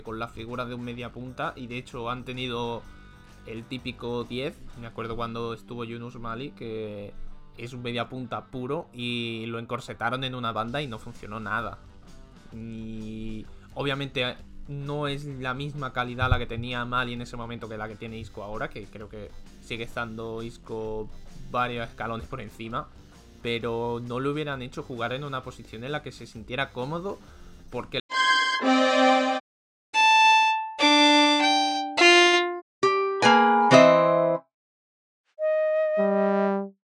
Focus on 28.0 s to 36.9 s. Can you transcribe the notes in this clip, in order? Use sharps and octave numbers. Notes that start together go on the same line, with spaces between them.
C6 G6 G#6
C4 D5 D#5 G5
A5
D4 D6
G5
F4
G4
A#3 G#4 B4 G#5
E3 C4 C5 D#5 E5
D#5
G3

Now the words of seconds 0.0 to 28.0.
con la figura de un media punta y de hecho han tenido el típico 10. Me acuerdo cuando estuvo Yunus Mali, que es un media punta puro y lo encorsetaron en una banda y no funcionó nada. Y obviamente no es la misma calidad la que tenía Mali en ese momento que la que tiene Isco ahora, que creo que sigue estando Isco varios escalones por encima. Pero no lo hubieran hecho jugar en una posición en la que se sintiera cómodo porque